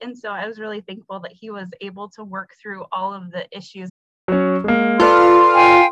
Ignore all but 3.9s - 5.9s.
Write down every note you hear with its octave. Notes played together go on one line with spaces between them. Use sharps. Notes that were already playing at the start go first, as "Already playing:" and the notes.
F#3 C#4
G#3 A#3
F4 A4 B4 D5 C6
F5 G5 G#5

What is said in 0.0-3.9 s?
And so I was really thankful that he was able to work through all of the issues.